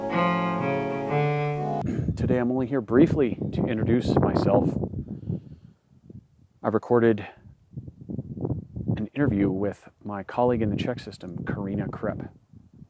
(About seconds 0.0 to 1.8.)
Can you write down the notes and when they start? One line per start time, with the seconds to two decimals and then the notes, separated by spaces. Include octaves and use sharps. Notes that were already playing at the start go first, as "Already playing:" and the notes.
Already playing: A2 F#3 C#4
0.10 F3
0.59 C#3
1.08 D3
1.57 C#3 G#3 B3 F#4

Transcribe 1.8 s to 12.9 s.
Today I'm only here briefly to introduce myself. I recorded an interview with my colleague in the Chek system, Karina Krepp,